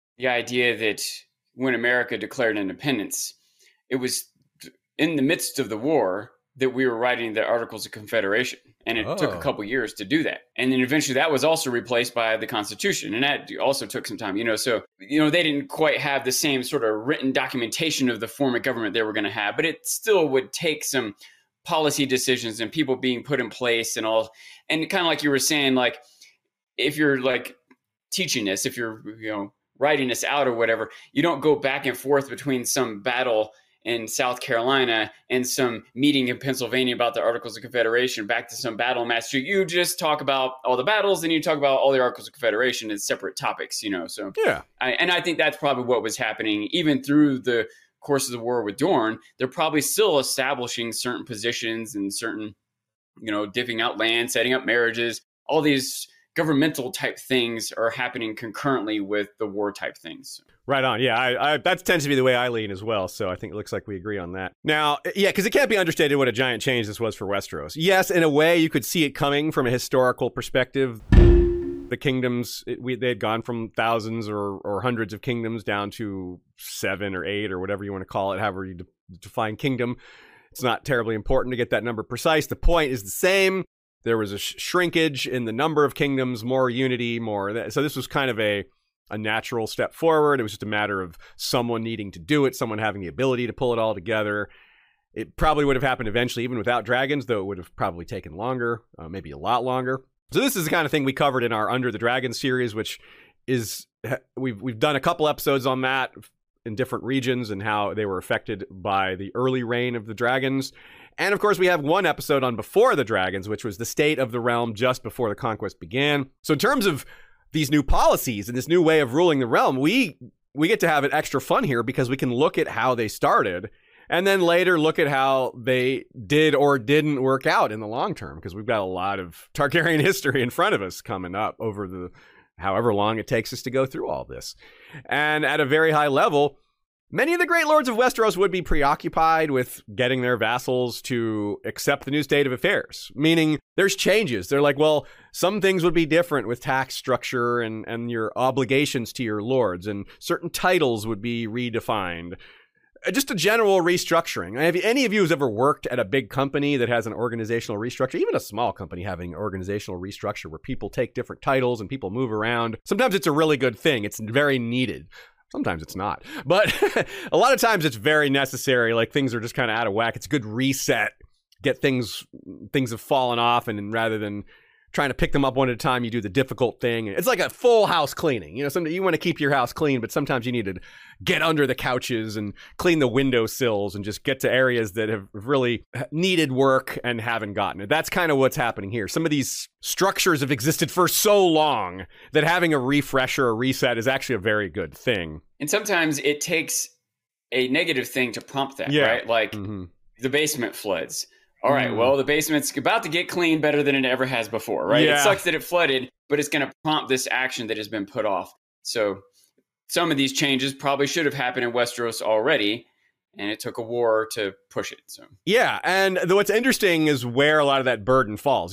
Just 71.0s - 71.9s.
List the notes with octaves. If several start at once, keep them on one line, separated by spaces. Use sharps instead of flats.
C#4 F4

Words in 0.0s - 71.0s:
the idea that when America declared independence, it was in the midst of the war that we were writing the Articles of Confederation. And it oh. took a oh. couple years to do that. And then eventually that was also replaced by the Constitution. And that also took some time, you know. So, you know, they didn't quite have the same sort of written documentation of the form of government they were going to have, but it still would take some policy decisions and people being put in place and all. And kind of like you were saying, like, if you're like teaching this, if you're, you know, writing this out or whatever, you don't go back and forth between some battle in South Carolina and some meeting in Pennsylvania about the Articles of Confederation, back to some battle in Massachusetts. You just talk about all the battles, and you talk about all the Articles of Confederation as separate topics, you know. So yeah, I, and I think that's probably what was happening even through the course of the war with Dorne. They're probably still establishing certain positions and certain, you know, divvying out land, setting up marriages, all these governmental type things are happening concurrently with the war type things. Right on. Yeah, I, I, that tends to be the way I lean as well. So I think it looks like we agree on that. Now, eh, yeah, because it can't be understated what a giant change this was for Westeros. Yes, in a way, you could see it coming from a historical perspective.